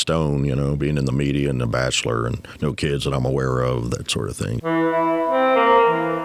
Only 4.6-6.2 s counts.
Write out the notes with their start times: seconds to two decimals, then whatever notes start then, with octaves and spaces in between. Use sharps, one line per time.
4.64 E3
4.91 E4
5.28 C4
5.55 A#3
5.87 E3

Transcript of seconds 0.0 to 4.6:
Stone, you know, being in the media and a bachelor and no kids that I'm aware of, that sort of thing.